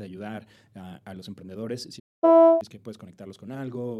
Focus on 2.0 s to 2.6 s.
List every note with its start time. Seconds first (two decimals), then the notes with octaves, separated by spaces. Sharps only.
2.24 E4